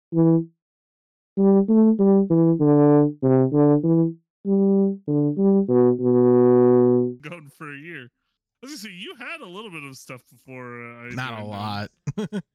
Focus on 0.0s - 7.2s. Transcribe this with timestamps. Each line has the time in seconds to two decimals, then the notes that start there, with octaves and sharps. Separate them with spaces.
0.14 E3
1.38 G3
1.69 A3
1.99 G3
2.30 E3
2.60 D3
3.23 C3
3.53 D3
3.84 E3
4.46 G3
5.08 D3
5.38 G3
5.69 B2
6.00 B2